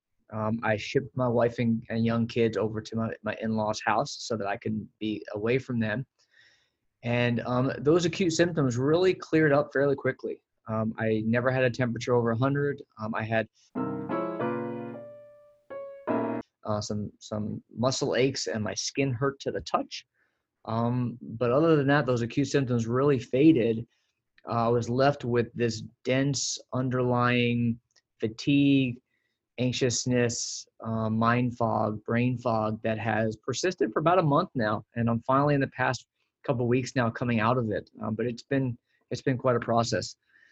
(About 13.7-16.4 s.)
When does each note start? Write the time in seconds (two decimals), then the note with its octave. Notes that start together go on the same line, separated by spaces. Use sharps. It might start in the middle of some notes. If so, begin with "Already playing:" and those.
13.75 G2 C3 D#3 A#4 E6
14.09 F3 G#3 E4 C#5 E6
14.39 A#2 C#3 F4 B4 D6
14.94 D5
15.70 C#5
16.07 B1 A#2 C#4 D#4 A#4 E5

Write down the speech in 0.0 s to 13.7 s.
Um, i shipped my wife and, and, young kids over to my, my in-laws house so that i could be away from them. And um, those acute symptoms really cleared up fairly quickly. Um, i never had a temperature over 100 um, i had